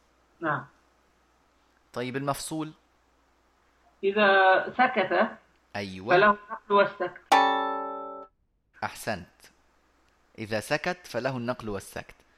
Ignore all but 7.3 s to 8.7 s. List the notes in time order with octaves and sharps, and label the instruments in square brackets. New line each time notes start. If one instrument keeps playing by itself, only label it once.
[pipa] G3 C#4 A4